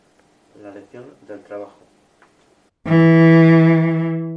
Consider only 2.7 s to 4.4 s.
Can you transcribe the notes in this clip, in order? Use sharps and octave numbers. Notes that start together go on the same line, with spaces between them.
E3